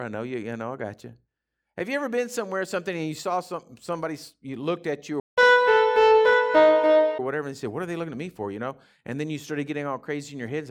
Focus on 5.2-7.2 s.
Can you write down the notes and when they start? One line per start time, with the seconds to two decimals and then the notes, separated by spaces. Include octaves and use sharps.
5.38 B4
5.67 A4
5.96 A4
6.25 B4
6.55 D#4
6.84 D#4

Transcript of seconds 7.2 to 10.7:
or whatever, and said, What are they looking at me for? You know? And then you started getting all crazy in your head.